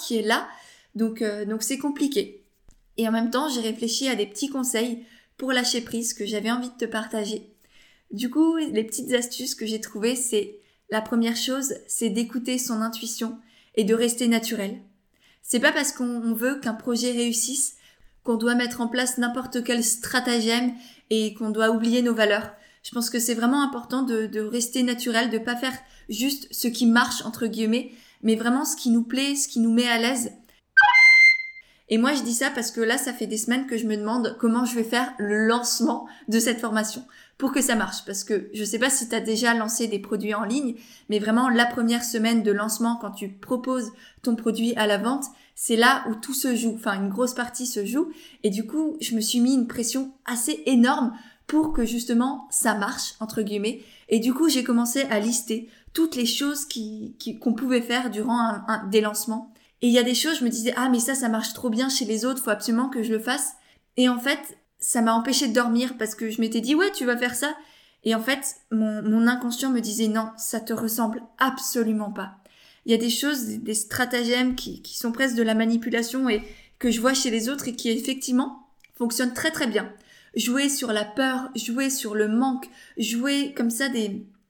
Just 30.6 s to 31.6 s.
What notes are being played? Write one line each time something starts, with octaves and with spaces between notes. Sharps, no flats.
G6
G#5
B5
C7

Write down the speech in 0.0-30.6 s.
qui est là, donc euh, donc c'est compliqué. Et en même temps, j'ai réfléchi à des petits conseils pour lâcher prise que j'avais envie de te partager. Du coup, les petites astuces que j'ai trouvées, c'est la première chose, c'est d'écouter son intuition et de rester naturel. C'est pas parce qu'on veut qu'un projet réussisse qu'on doit mettre en place n'importe quel stratagème et qu'on doit oublier nos valeurs. Je pense que c'est vraiment important de, rester naturel, de pas faire juste ce qui marche entre guillemets, mais vraiment ce qui nous plaît, ce qui nous met à l'aise.